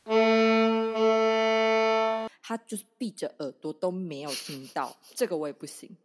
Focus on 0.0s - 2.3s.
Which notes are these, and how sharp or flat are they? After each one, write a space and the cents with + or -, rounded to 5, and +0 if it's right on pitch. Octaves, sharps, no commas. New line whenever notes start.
A3 +25
A3 +15